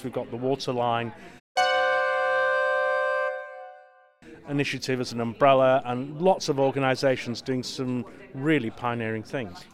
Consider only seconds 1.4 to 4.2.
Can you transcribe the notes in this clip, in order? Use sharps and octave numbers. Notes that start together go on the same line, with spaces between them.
C5 D5 F#5